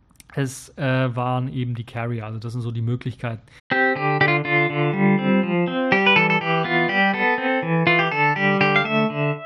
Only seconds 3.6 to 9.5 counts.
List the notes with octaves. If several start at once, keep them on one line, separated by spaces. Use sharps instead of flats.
C4 G4
D3 G4
D3 G4
F4
D3 F4
D3
G3
C4
F3
C4
G3 G4
B4
E3 A4
A4
E3 G4
B3 F4
G3 G4
B3 A4
C4
E3
E3 F4
G4
D3 A4
G3 G4
D3 G4
F5
A3 E5
D3